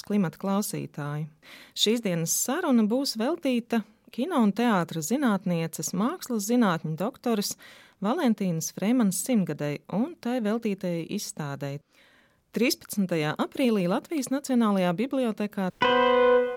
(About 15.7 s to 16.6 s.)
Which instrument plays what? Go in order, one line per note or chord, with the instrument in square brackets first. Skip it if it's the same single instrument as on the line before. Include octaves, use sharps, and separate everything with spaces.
[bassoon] B3 [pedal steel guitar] B4 C5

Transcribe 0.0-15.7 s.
klimata klausītāji. Šīs dienas saruna būs veltīta kino un teātras zinātnieces, mākslas zinātņu doktoras Valentīnas Freimanas simtgadēji un tai veltītajai izstādēji. 13. aprīlī Latvijas Nacionālajā bibliotekā